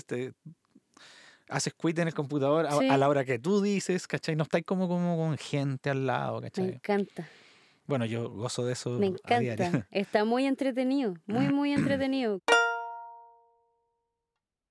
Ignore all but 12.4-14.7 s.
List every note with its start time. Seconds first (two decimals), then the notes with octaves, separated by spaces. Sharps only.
12.48 A#4 F5